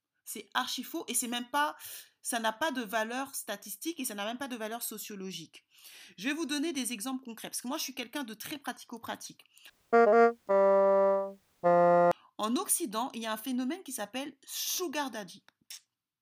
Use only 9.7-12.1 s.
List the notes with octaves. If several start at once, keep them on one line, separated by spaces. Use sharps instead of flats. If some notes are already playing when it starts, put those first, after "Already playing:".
A#3
G#3
A#3
G3
F3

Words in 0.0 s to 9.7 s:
C'est archi faux et c'est même pas, ça n'a pas de valeur statistique et ça n'a même pas de valeur sociologique. Je vais vous donner des exemples concrets parce que moi je suis quelqu'un de très pratico-pratique.